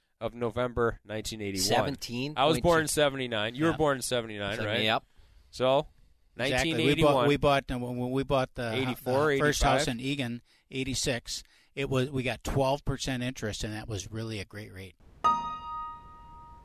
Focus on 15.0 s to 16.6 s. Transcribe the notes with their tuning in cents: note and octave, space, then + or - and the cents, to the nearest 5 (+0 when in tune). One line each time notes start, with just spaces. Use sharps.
A#5 +15 D#6 +0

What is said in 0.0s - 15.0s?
of November 1981. 17. I was born in 79. You Yeah. were born in 79, right? Yep. So, Exactly. We 1981. bought, we bought uh, when we bought the, 84, the first house in Eagan, 86. It was we got 12% interest, and that was really a great rate.